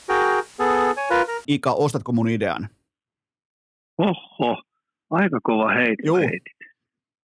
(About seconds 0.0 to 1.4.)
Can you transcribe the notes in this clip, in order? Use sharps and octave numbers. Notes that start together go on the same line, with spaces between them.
F#4 G#4 A#4 G5
B3 G#4 A4
C#5 G#5
F4 A#4 B4
A#4